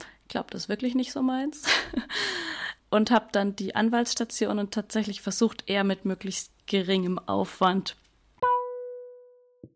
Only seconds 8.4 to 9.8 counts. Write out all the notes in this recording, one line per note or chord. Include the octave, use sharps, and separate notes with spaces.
B4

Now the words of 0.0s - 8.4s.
ich glaube, das ist wirklich nicht so meins. und habe dann die Anwaltsstationen tatsächlich versucht, eher mit möglichst geringem Aufwand